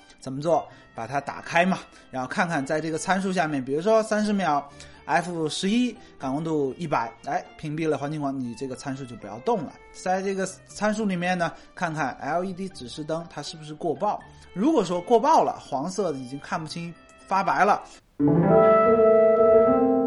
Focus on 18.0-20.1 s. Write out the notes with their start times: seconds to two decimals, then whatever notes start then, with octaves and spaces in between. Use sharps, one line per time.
18.20 D3
18.27 E3
18.35 F3
18.43 G3
18.50 A3 E5
18.86 A#3
18.94 A3 E5
19.38 A#3 E5
19.46 A3
19.53 A#3
19.67 C4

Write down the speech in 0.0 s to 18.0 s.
怎么做？把它打开嘛，然后看看在这个参数下面，比如说三十秒 f 十一感光度一百，哎，屏蔽了环境光，你这个参数就不要动了。在这个参数里面呢，看看 LED 指示灯它是不是过曝。如果说过曝了，黄色的已经看不清。发白了，